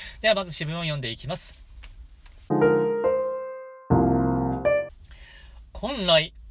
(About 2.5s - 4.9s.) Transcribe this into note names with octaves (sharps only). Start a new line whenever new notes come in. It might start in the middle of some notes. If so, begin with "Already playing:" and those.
Already playing: D3 F3 G#3 D#4
A#4
C5
C2 C3 F3 A#3
D5